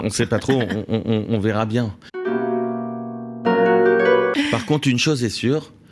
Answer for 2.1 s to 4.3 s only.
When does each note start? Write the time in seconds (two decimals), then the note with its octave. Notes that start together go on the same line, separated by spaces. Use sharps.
2.14 F#4
2.25 B2 A#3 C#4 E4 G4
3.45 A#2 F#3 C#4 A#4
3.66 F#4
3.85 G4
3.99 C#5
4.05 B4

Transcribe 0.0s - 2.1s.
On, sait pas trop. on, on, verra bien.